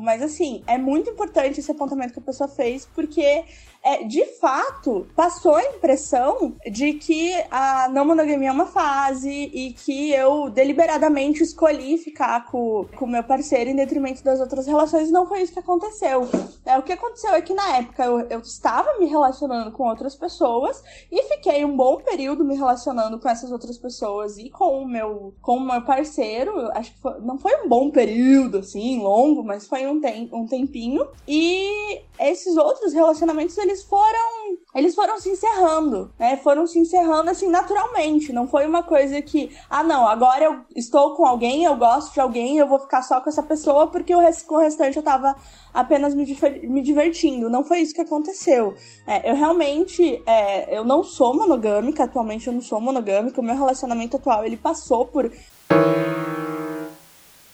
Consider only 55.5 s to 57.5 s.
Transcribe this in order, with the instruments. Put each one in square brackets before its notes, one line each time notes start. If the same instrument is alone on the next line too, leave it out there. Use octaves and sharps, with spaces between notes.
[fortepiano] D#3 E3 C#5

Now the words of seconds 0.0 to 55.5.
Mas assim, é muito importante esse apontamento que a pessoa fez, porque é, de fato, passou a impressão de que a não monogamia é uma fase e que eu deliberadamente escolhi ficar com o meu parceiro em detrimento das outras relações. Não foi isso que aconteceu. É, o que aconteceu é que na época eu, eu estava me relacionando com outras pessoas e fiquei um bom período me relacionando com essas outras pessoas e com o meu, com o meu parceiro. Acho que foi, não foi um bom período, assim, longo, mas foi um, tem, um tempinho. E esses outros relacionamentos, eles foram eles foram se encerrando, né? Foram se encerrando assim naturalmente. Não foi uma coisa que, ah, não, agora eu estou com alguém, eu gosto de alguém, eu vou ficar só com essa pessoa porque o, rest com o restante eu tava apenas me, me divertindo. Não foi isso que aconteceu. É, eu realmente, é, eu não sou monogâmica, atualmente eu não sou monogâmica. O meu relacionamento atual, ele passou por